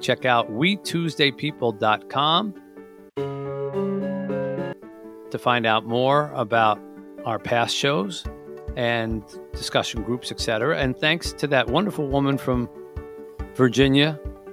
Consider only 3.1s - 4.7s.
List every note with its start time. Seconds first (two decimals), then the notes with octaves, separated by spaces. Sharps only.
3.17 C#3 G#4
3.45 C#4
3.73 G3 G4
4.01 C#3 C#5
4.29 C#3 C5
4.57 F3 C#5